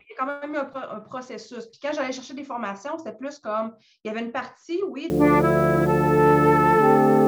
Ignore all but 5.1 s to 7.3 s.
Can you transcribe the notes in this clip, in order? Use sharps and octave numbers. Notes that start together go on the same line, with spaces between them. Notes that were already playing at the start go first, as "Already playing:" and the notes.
Already playing: D2 D3 F3
D4
E4
A4
D3 A3 C4 G4